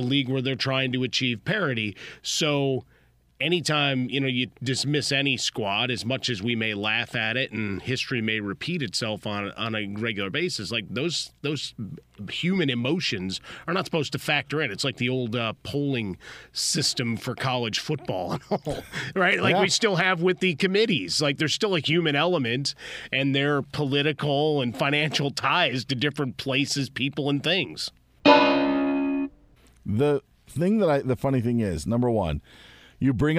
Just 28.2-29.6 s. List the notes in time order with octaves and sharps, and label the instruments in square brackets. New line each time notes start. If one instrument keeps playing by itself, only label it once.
[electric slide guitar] C#4 F4 D#5 [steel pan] D4 B4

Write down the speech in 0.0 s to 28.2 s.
a league where they're trying to achieve parity. So anytime you know you dismiss any squad as much as we may laugh at it and history may repeat itself on on a regular basis like those those human emotions are not supposed to factor in. It's like the old uh, polling system for college football and all right? Like Yeah. we still have with the committees. Like there's still a human element and their political and financial ties to different places people and things.